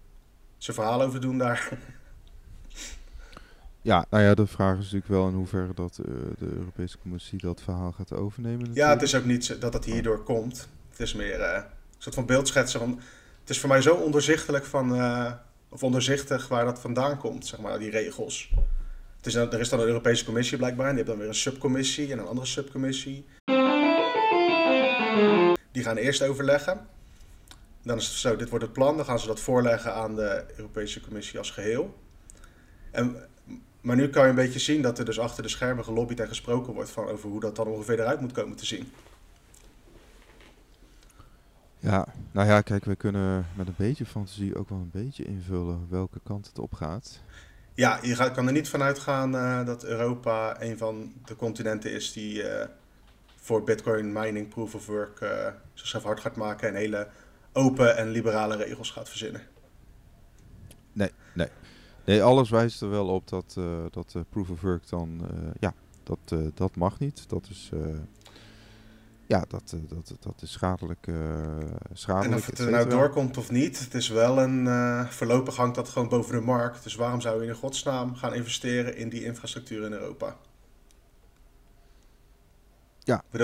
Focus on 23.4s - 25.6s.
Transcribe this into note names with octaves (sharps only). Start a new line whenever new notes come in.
C4
D4
E4
B4
A4
F4
E4
C4
B3
A3
G#3
E3
F3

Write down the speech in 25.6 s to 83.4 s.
Die gaan eerst overleggen. Dan is het zo, dit wordt het plan. Dan gaan ze dat voorleggen aan de Europese Commissie als geheel. En maar nu kan je een beetje zien dat er dus achter de schermen gelobbyd en gesproken wordt van over hoe dat dan ongeveer eruit moet komen te zien. Ja, nou ja, kijk, we kunnen met een beetje fantasie ook wel een beetje invullen welke kant het op gaat. Ja, je kan er niet vanuit gaan uh, dat Europa een van de continenten is die uh, voor Bitcoin mining proof of work uh, zichzelf hard gaat maken en hele open en liberale regels gaat verzinnen. Nee, nee. Nee, alles wijst er wel op dat, dat proof of work dan, ja, dat, dat mag niet. Dat is, ja, dat, dat, dat is schadelijk, schadelijk. En of het er nou doorkomt of niet, het is wel een, voorlopig hangt dat gewoon boven de markt. Dus waarom zou je in godsnaam gaan investeren in die infrastructuur in Europa? Ja.